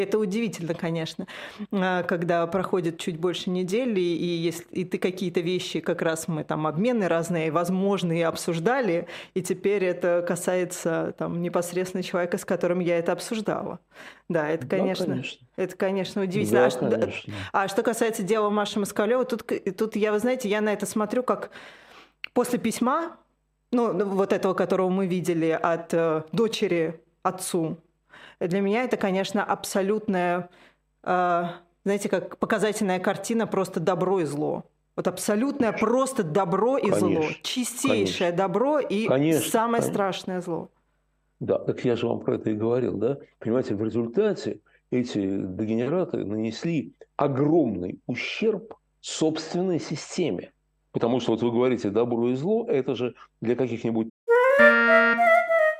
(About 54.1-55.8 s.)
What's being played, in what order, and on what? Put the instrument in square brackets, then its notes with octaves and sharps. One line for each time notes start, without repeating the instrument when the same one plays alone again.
[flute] A#4
B4
C5
C#5
[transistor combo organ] A#3 [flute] D5
[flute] E5
F5
E5
F5
E5
D#5